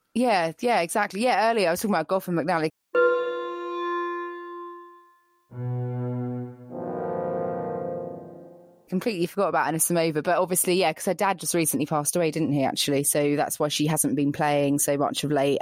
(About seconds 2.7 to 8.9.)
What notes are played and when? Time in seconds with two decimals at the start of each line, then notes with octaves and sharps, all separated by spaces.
2.95 F4 B4
5.52 B2
6.71 A1 F#2 B2 D#3 F3 C5